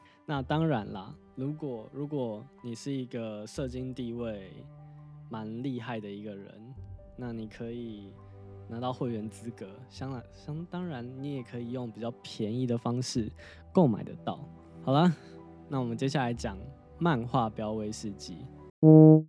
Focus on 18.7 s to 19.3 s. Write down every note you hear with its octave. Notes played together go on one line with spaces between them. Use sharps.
D#3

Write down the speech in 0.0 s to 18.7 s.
那当然啦，如果如果你是一个社经地位蛮厉害的一个人，那你可以拿到会员资格，相然相当然你也可以用比较便宜的方式购买得到。好了，那我们接下来讲漫画标威士忌。